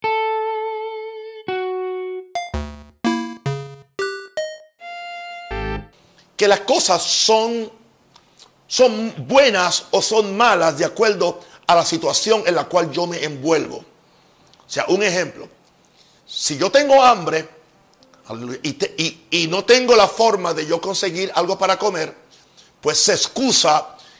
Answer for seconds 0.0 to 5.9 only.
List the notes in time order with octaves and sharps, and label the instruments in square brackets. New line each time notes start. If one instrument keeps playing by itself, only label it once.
[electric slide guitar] A4
F#4
[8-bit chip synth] F5
D2
A#3 E4
C#3
G4 F#6
D#5
[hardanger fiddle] F5
[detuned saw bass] G#1 [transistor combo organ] G4 A4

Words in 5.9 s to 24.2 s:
Que las cosas son, son buenas o son malas de acuerdo a la situación en la cual yo me envuelvo. O sea, un ejemplo. Si yo tengo hambre y, y no tengo la forma de yo conseguir algo para comer, pues se excusa